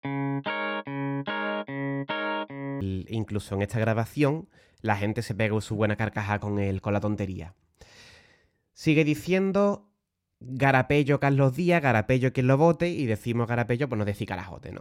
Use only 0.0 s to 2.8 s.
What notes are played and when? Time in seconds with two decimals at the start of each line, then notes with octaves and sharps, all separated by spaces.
0.05 C#3
0.46 G#3 D#4 A#4 C#5
0.87 C#3
1.27 G#3 D#4 A#4 C#5
1.68 C#3
2.09 G#3 D#4 A#4 C#5
2.50 C#3